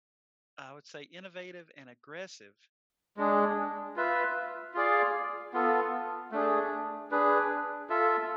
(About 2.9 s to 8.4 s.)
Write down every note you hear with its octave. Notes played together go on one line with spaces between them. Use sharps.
G#3 D4 G#4
F4 B4 E5
F4 G#4 D5 F5
B3 F4 A4
A3 D4 G#4
D4 G#4 B4
F4 A4 E5